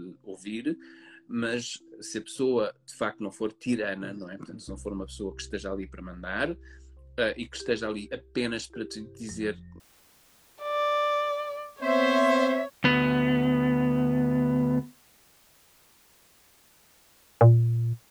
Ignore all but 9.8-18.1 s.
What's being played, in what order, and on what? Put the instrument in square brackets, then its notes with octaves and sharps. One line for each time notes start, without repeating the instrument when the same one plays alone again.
[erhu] D5
[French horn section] B3 C4 [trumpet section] C5 [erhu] C#5 [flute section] E5
[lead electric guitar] D2 B3
[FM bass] A#2